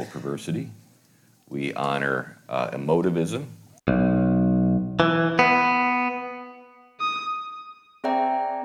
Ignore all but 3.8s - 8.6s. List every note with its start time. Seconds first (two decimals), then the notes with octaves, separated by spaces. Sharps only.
3.88 B1
5.00 E3
5.39 B3
7.00 D#6
8.04 C4 G#4 D5 E5 G5 A#5